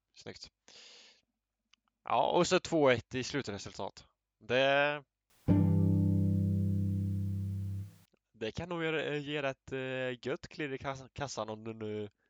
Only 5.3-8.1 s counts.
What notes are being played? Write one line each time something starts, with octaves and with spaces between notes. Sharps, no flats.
G2 E3 G3 D4